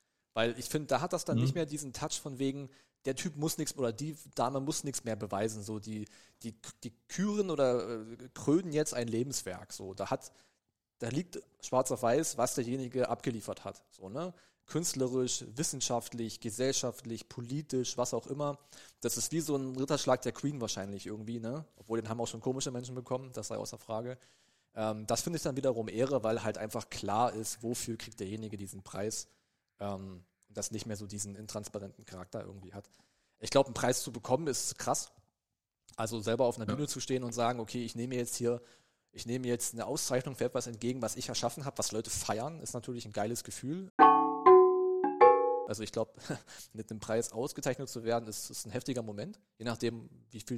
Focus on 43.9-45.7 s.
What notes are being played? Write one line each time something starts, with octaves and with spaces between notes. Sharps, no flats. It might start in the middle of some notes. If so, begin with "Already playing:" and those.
C#4 D#4 A4 F#5 A5 C#6
F#4 F#5
D4
G4 A#4 B4 D#5 G#5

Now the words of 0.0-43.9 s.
Weil ich finde, da hat das dann nicht mehr diesen Touch von wegen, der Typ muss nichts oder die Dame muss nichts mehr beweisen. So, die, die, die küren oder äh, krönen jetzt ein Lebenswerk. So, da hat, da liegt schwarz auf weiß, was derjenige abgeliefert hat. So, ne? Künstlerisch, wissenschaftlich, gesellschaftlich, politisch, was auch immer. Das ist wie so ein Ritterschlag der Queen wahrscheinlich irgendwie, ne? Obwohl den haben auch schon komische Menschen bekommen, das sei außer Frage. Ähm, das finde ich dann wiederum Ehre, weil halt einfach klar ist, wofür kriegt derjenige diesen Preis. Ähm, das nicht mehr so diesen intransparenten Charakter irgendwie hat. Ich glaube, einen Preis zu bekommen ist krass. Also selber auf einer Bühne zu stehen und sagen, okay, ich nehme jetzt hier, ich nehme jetzt eine Auszeichnung für etwas entgegen, was ich erschaffen habe, was Leute feiern, ist natürlich ein geiles Gefühl.